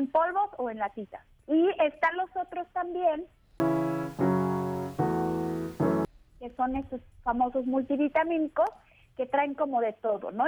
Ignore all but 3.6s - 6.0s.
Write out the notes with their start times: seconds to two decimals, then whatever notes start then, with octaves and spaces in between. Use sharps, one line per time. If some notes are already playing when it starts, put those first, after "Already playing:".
Already playing: C#3 E3 C#4 E4
4.19 F#2 C#3 F#3 C#4
4.98 E2 E3 A3 F#4
5.80 F#2 E3 A3 C#4